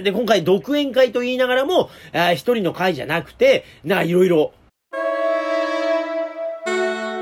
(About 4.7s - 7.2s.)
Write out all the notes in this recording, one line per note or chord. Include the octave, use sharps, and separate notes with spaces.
D#4 E4 C#5 E5
A3 F#4